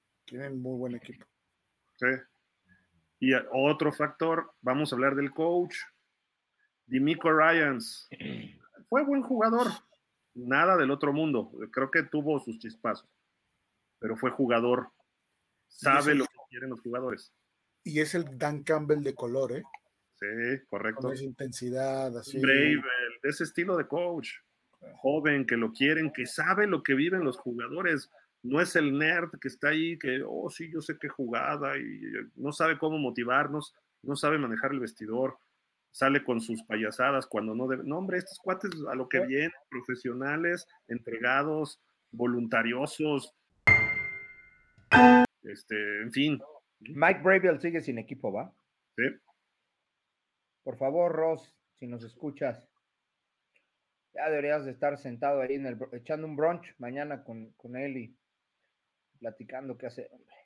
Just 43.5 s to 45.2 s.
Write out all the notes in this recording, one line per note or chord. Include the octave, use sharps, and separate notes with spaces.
C7
B3 A5 G6 D#7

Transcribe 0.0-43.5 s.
tienen muy buen equipo. Sí. Y otro factor, vamos a hablar del coach. Dimico Ryans. Fue buen jugador. Nada del otro mundo. Creo que tuvo sus chispazos. Pero fue jugador. Sabe lo que quieren los jugadores. Y es el Dan Campbell de color, ¿eh? Sí, correcto. Con esa intensidad, así. Brave, ese estilo de coach. Joven, que lo quieren, que sabe lo que viven los jugadores. No es el nerd que está ahí, que, oh, sí, yo sé qué jugada, y no sabe cómo motivarnos, no sabe manejar el vestidor, sale con sus payasadas cuando no debe. No, hombre, estos cuates a lo que vienen, profesionales, entregados, voluntariosos,